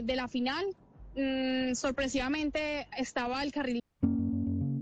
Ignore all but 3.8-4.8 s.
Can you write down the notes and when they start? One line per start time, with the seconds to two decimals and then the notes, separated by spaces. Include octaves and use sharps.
4.02 F#2 A#3 C#4
4.18 F#2
4.32 F#2
4.47 F#2
4.61 C#3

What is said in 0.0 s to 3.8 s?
de la final. Mm, sorpresivamente estaba el carril